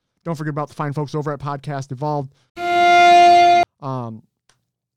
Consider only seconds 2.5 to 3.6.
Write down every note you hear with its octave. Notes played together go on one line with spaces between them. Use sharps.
F4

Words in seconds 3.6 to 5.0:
Um,